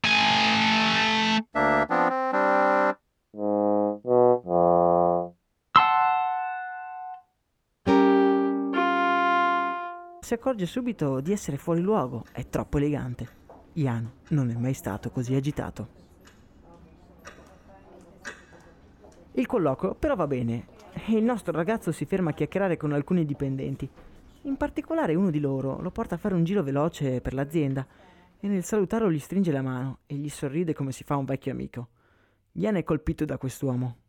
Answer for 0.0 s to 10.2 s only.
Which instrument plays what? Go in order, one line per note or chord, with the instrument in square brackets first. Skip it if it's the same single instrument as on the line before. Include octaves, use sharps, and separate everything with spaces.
[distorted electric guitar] A3 G#5
[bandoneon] D2 A#3 D4 E5
F3 B3 C4 D4
C4
G3 C4 D4
[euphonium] G#2
B2
F2
[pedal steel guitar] F#5 A5 C6 E6
[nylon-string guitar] G3 C#4 A#4 [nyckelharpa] G4
[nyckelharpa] F4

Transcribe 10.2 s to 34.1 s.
si accorge subito di essere fuori luogo. È troppo elegante. Ian non è mai stato così agitato. Il colloquio però va bene e il nostro ragazzo si ferma a chiacchierare con alcuni dipendenti. In particolare uno di loro lo porta a fare un giro veloce per l'azienda e nel salutarlo gli stringe la mano e gli sorride come si fa un vecchio amico. Ian è colpito da quest'uomo,